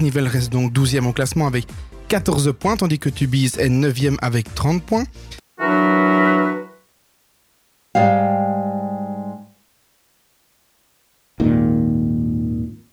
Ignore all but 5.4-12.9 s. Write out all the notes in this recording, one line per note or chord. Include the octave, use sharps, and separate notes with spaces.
E3 F#3 D4 F#4 A#4 B4
G#2 G3 G#3 G4 F5
G#1 D#2 A#2 D#3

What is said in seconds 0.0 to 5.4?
Nivelles reste donc 12e au classement avec 14 points, tandis que Tubize est 9e avec 30 points.